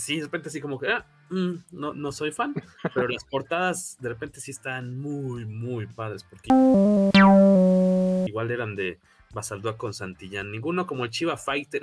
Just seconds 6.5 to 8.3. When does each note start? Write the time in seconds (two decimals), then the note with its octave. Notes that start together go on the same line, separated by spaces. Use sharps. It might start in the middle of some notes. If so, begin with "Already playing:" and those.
Already playing: C4
6.74 G3
6.85 G#3
6.97 G3
7.14 G3
7.55 F#3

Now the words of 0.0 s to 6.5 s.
sí, de repente así como que, ah, mm, no, no soy fan, pero las portadas de repente sí están muy, muy padres, porque